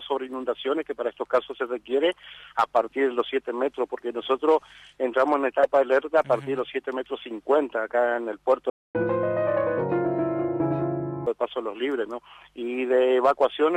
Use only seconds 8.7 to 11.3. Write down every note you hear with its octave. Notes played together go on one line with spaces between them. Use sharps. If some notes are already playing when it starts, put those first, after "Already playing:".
A2 F3 B4
C5
D#5
D#5
D5
C#5
B4
C#3 F#3 A#4
F4
E4
E4
F4
C#3 E3 E4
E4
F4